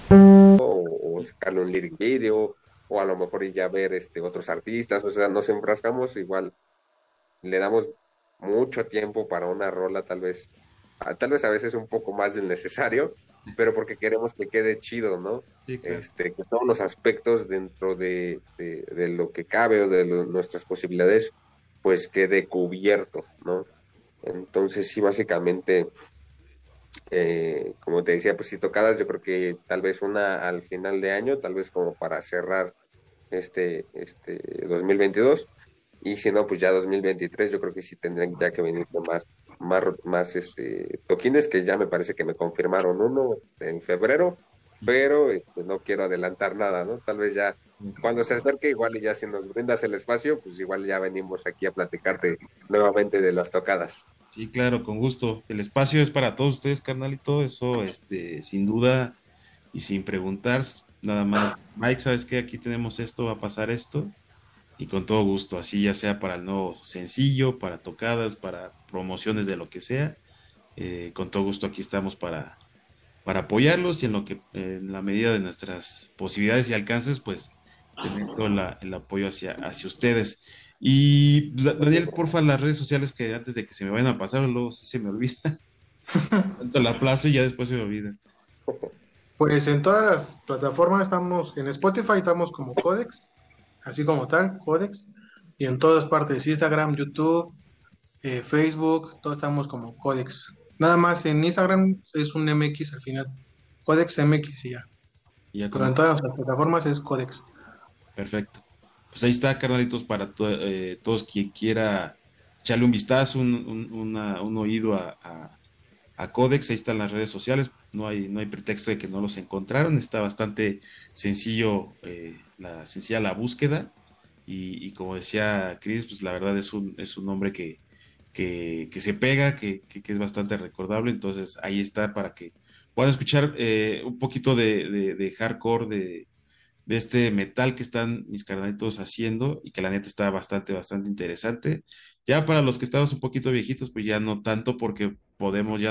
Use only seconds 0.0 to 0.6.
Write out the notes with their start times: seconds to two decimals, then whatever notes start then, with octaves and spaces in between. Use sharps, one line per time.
0.11 G3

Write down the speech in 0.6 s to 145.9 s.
O, sacarlo en lyric video, o a lo mejor ya ver este, otros artistas, o sea, nos enfrascamos igual, le damos mucho tiempo para una rola, tal vez, tal vez a veces un poco más del necesario, pero porque queremos que quede chido, ¿no? este, que todos los aspectos dentro de, de, lo que cabe o de nuestras posibilidades, pues quede cubierto, ¿no? Entonces sí, básicamente, eh, como te decía, pues si tocadas, yo creo que tal vez una al final de año, tal vez como para cerrar este, este 2022 y si no, pues ya 2023 yo creo que sí tendrían ya que venir más, más, más este, toquines que ya me parece que me confirmaron uno en febrero, pero este, no quiero adelantar nada, ¿no? Tal vez ya cuando se acerque igual y ya si nos brindas el espacio, pues igual ya venimos aquí a platicarte nuevamente de las tocadas. Sí, claro, con gusto. El espacio es para todos ustedes, carnal, y todo eso, este, sin duda y sin preguntar, nada más, Mike, ¿sabes qué? Aquí tenemos esto, va a pasar esto y con todo gusto, así ya sea para el nuevo sencillo, para tocadas, para promociones de lo que sea, eh, con todo gusto aquí estamos para, para apoyarlos y en lo que en la medida de nuestras posibilidades y alcances, pues tener todo el apoyo hacia, hacia ustedes. Y Daniel, porfa, las redes sociales que antes de que se me vayan a pasar, luego sí se me olvida. Tanto la plazo y ya después se me olvida. Pues en todas las plataformas estamos, en Spotify estamos como Codex, así como tal, Codex, y en todas partes, Instagram, YouTube, eh, Facebook, todos estamos como Codex. Nada más en Instagram es un MX al final, Codex MX y ya. Y Pero en todas las plataformas es Codex. Perfecto. Pues ahí está, carnalitos, para eh, todos quien quiera echarle un vistazo, un, oído a, a, Codex, ahí están las redes sociales, no hay, no hay pretexto de que no los encontraron, está bastante sencillo eh, la sencilla la búsqueda y, como decía Chris, pues la verdad es un, es un nombre que, que, se pega, que, que, es bastante recordable, entonces ahí está para que puedan escuchar eh, un poquito de, de, hardcore, de, de, este metal que están mis carnalitos haciendo y que la neta está bastante, bastante interesante. Ya para los que estamos un poquito viejitos, pues ya no tanto porque podemos, ya